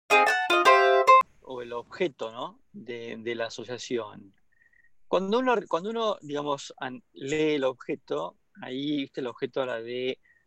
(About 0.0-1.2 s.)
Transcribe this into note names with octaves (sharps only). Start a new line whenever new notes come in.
C4 D#4 G#4 F5
F#5 G5 A5
F4 D#5
G4 C5 E5 F5
C5